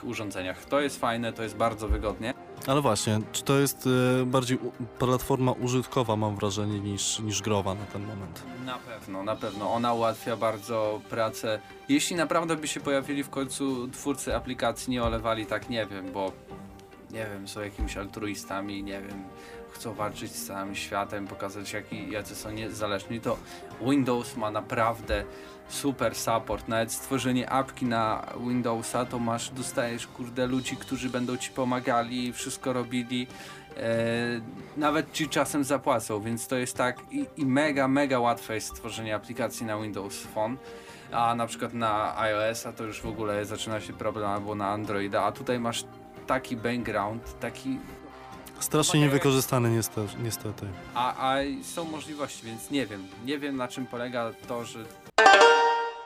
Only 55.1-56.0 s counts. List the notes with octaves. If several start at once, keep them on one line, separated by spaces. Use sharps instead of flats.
A3
G4
G3
A#4